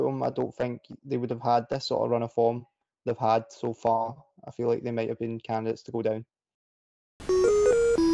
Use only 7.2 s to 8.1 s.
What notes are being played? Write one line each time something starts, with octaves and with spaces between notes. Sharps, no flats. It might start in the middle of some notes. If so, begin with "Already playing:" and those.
F#4
A#4
G#4
B4
A#4
E4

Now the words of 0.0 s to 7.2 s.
him, I don't think they would have had this sort of run of form they've had so far. I feel like they might have been candidates to go down.